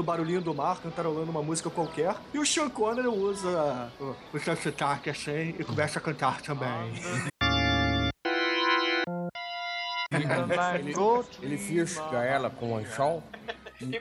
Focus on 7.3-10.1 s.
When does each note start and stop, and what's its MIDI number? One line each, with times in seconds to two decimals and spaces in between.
7.41 8.10 39
7.41 8.10 45
7.41 8.10 61
7.41 8.10 77
7.41 8.10 86
7.41 8.10 93
8.25 9.04 64
8.25 9.04 65
8.25 9.04 71
8.25 9.04 78
8.25 9.04 79
8.25 9.04 84
9.07 9.29 53
9.35 10.06 77
9.35 10.06 83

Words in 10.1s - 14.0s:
Ele, ele fisga ela com um anchol. E